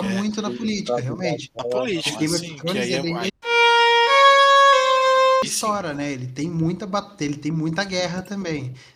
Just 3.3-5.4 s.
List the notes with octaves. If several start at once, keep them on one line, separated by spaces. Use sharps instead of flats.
A#4
C#5
C5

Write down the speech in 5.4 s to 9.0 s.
história, né? Ele tem muita ele tem muita guerra também.